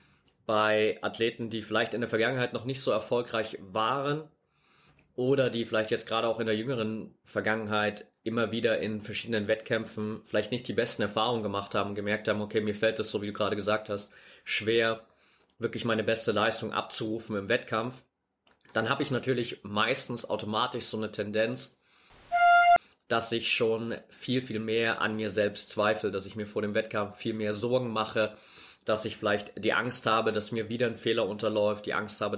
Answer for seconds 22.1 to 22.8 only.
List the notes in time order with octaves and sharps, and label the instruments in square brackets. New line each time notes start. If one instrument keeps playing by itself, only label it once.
[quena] F5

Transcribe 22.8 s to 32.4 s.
dass ich schon viel, viel mehr an mir selbst zweifle, dass ich mir vor dem Wettkampf viel mehr Sorgen mache, dass ich vielleicht die Angst habe, dass mir wieder ein Fehler unterläuft, die Angst habe,